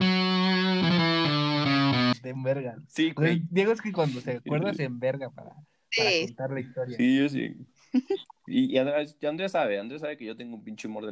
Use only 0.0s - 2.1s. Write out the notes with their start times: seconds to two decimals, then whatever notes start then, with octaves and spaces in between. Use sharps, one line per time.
0.01 F#3
0.83 E3
0.90 F3
0.99 E3
1.24 D3
1.66 C#3
1.93 B2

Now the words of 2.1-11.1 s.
Te envergan. Sí, güey. Diego es que cuando se acuerda se enverga para, para Sí. contar la historia. Sí, yo sí. Y, y Andrea, y Andrea sabe, Andrea sabe que yo tengo un pinche humor de